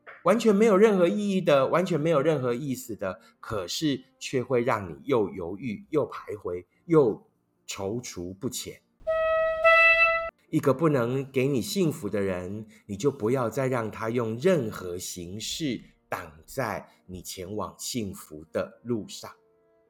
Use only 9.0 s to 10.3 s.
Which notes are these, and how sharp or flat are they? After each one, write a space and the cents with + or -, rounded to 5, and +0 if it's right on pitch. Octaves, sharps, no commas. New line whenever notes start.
E5 -40
E5 +5